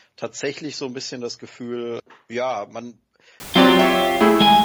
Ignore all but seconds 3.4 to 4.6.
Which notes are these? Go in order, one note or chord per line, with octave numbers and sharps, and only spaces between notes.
F#3 C4 F4 G4 D5
C#5 E5
A3 E4 G#4
G#3 G#5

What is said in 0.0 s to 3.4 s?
tatsächlich so ein bisschen das Gefühl, ja, man